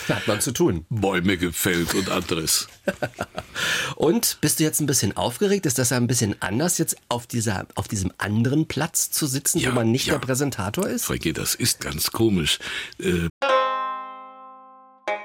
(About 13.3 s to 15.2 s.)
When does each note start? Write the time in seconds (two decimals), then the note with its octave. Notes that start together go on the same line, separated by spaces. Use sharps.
13.42 C#4
13.49 G#3 C4
15.08 G#3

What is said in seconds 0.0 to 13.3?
Hat man zu tun. Bäume gefällt und anderes. Und bist du jetzt ein bisschen aufgeregt? Ist das ein bisschen anders, jetzt auf, dieser, auf diesem anderen Platz zu sitzen, Ja, wo man nicht ja. der Präsentator ist? Frankie, das ist ganz komisch, äh,